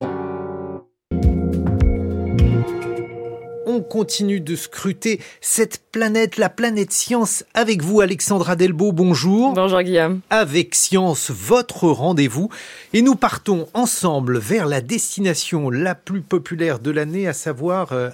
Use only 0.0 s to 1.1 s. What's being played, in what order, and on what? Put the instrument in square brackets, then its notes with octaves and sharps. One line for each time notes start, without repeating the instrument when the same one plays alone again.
[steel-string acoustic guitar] F#2 D3 G3 C#4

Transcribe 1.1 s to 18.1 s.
on continue de scruter cette planète, la planète science, avec vous, Alexandra Delbo. Bonjour. Bonjour, Guillaume. Avec Science, votre rendez-vous. Et nous partons ensemble vers la destination la plus populaire de l'année, à savoir, euh,